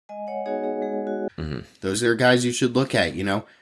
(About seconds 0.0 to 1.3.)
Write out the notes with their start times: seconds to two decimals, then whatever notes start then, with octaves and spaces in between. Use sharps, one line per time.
0.09 G#3 D#5 G#5
0.27 C#5 F#5
0.46 B3 D#4 F#4 G#4 C#5
0.64 G#4 C#5
0.82 G#3 G#4
1.07 F#4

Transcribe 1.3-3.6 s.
Mhm. Those are guys you should look at. You know,